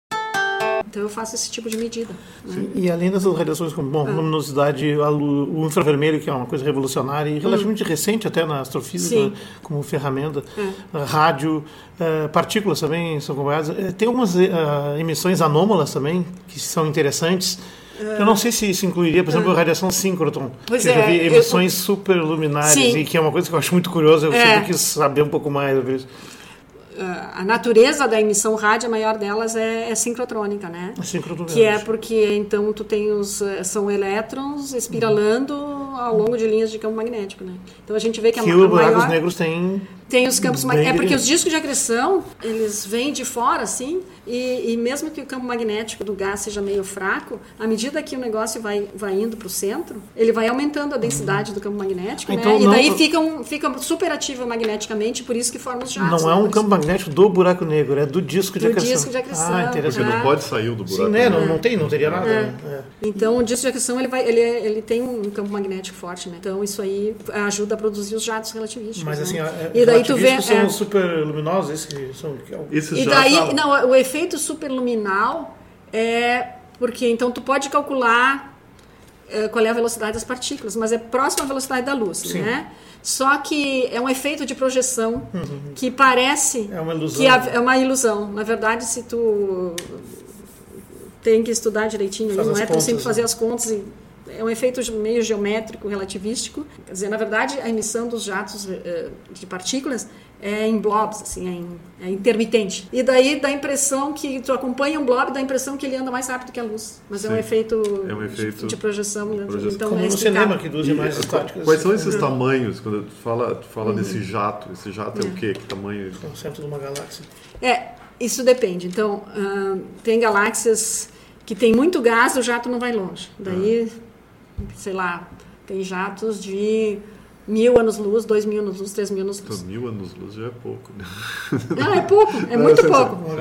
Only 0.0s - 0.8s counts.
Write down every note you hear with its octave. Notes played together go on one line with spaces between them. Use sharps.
A4
G4
A3